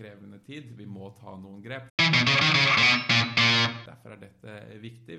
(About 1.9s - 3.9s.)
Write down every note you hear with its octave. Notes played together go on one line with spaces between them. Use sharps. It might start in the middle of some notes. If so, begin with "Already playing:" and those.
E3
B2
C#3
D#3
C#3
A#2
B2
A#2
A#2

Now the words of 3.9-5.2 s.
Derfor er dette viktig.